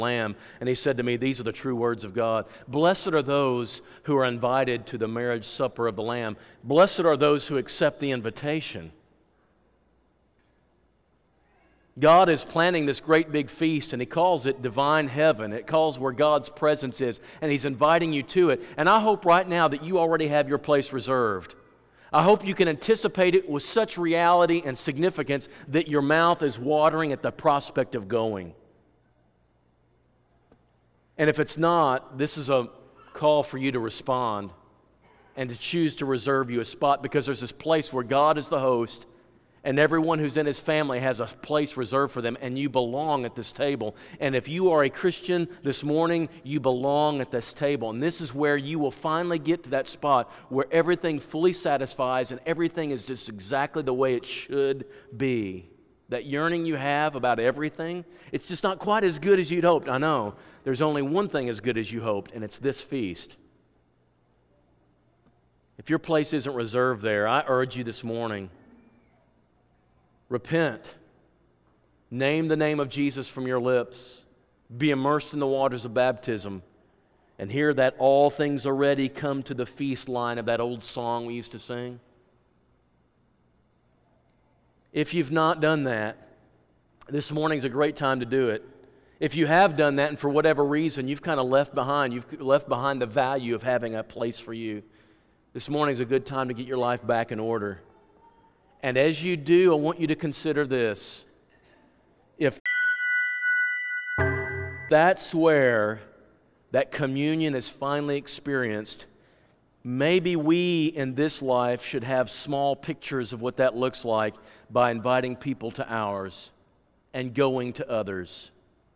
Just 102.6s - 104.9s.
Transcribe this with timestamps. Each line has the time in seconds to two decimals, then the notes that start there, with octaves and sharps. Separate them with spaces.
102.66 F#6 B6
104.18 F#2 C3 G6